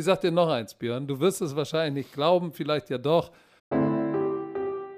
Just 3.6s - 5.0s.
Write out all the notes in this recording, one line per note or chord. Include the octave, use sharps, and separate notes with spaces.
D3 A3 C4 E4
G4
G4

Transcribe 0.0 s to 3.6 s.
ich sag dir noch eins, Björn. Du wirst es wahrscheinlich nicht glauben, vielleicht ja doch.